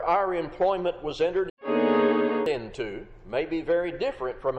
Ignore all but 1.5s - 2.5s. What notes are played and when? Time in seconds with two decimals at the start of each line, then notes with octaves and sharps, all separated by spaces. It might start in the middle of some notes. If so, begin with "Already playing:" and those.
1.65 D3 A#3 B3 D#4 G#4 C#5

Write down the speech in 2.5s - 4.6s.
into may be very different from